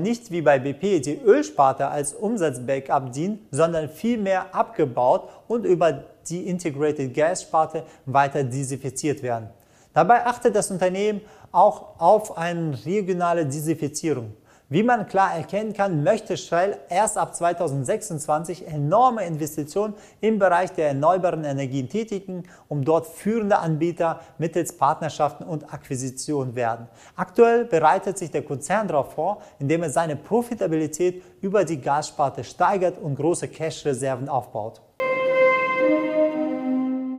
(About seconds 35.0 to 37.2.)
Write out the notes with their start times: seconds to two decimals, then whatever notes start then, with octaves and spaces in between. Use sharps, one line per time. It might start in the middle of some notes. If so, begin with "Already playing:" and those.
Already playing: C5
35.30 C5
35.84 D#4
36.37 C4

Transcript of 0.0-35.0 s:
nicht wie bei BP die Ölsparte als Umsatzbackup dienen, sondern vielmehr abgebaut und über die Integrated Gas Sparte weiter diversifiziert werden. Dabei achtet das Unternehmen auch auf eine regionale Diversifizierung. Wie man klar erkennen kann, möchte Shell erst ab 2026 enorme Investitionen im Bereich der erneuerbaren Energien tätigen, um dort führende Anbieter mittels Partnerschaften und Akquisitionen werden. Aktuell bereitet sich der Konzern darauf vor, indem er seine Profitabilität über die Gassparte steigert und große Cash-Reserven aufbaut.